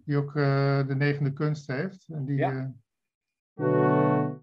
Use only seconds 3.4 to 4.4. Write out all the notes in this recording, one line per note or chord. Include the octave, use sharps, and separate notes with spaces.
B2 D3 F#3 A3 B3 F#4